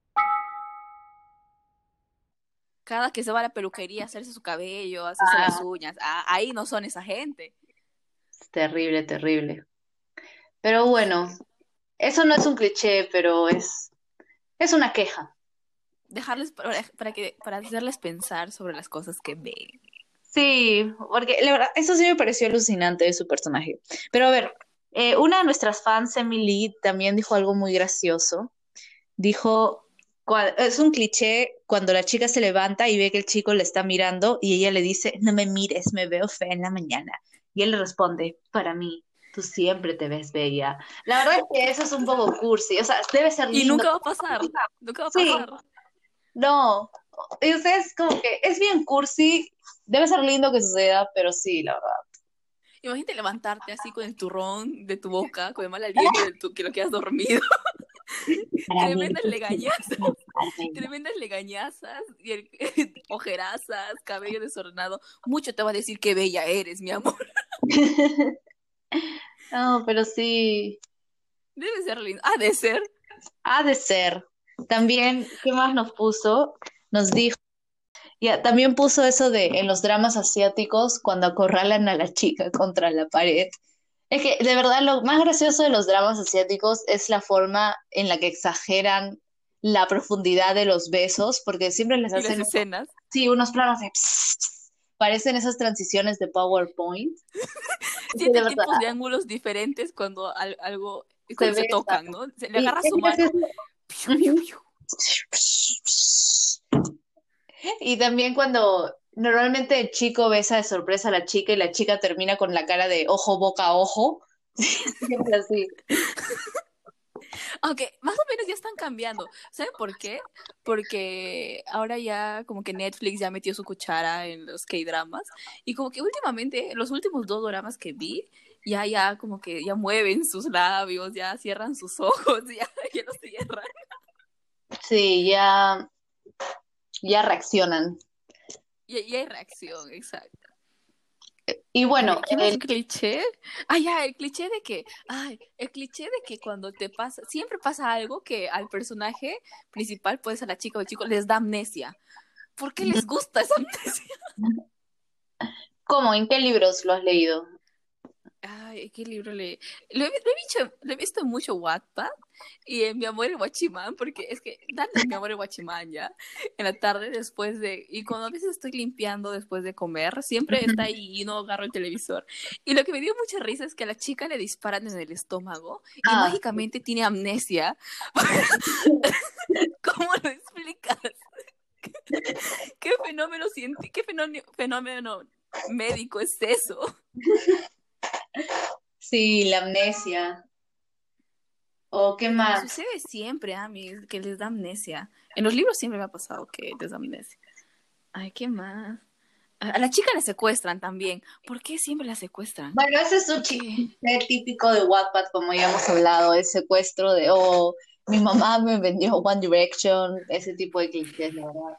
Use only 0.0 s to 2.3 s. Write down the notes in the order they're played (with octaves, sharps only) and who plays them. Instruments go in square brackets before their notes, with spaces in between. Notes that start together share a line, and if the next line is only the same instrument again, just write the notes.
[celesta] G#5 D#6 E6 B6 C#7